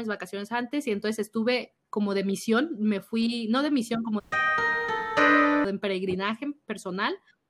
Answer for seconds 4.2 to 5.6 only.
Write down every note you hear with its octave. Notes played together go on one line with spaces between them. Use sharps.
D#5 G5
A#4
A4
D4 A4 B4 C5 D5 D#5